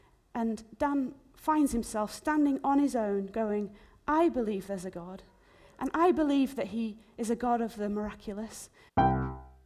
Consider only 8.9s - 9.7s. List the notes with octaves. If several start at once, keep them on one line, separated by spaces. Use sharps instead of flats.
C2 G5